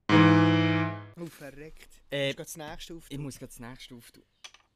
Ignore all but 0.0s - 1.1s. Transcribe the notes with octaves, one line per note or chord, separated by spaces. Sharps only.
G#2 E3